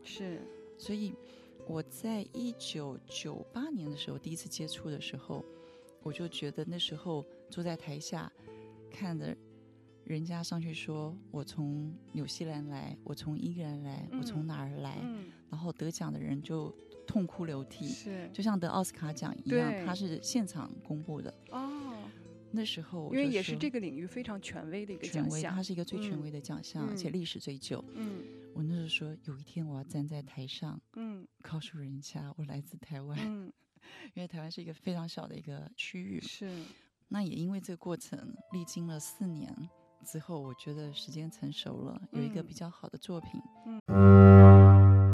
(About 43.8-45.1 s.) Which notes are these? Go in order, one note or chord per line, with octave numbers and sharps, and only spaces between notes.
G2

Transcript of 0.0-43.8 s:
是。所以我在一九九八年的时候第一次接触的时候，我就觉得那时候坐在台下看着人家上去说我从纽西兰来，我从英格兰来，嗯我从哪儿来，嗯。然后得奖的人就痛哭流涕，是。就像得奥斯卡奖一样对，他是现场公布的。哦，那时候因为也是这个领域非常权威的一个奖项。它，是一个最权嗯威的奖项，嗯。而且历史最久。嗯。我那时候说，有一天我要站在台上，嗯告诉人家我来自台湾，嗯。因为台湾是一个非常小的一个区域。是。那也因为这个过程，历经了四年之后，我觉得时间成熟了，有一个嗯。比较好的作品，嗯。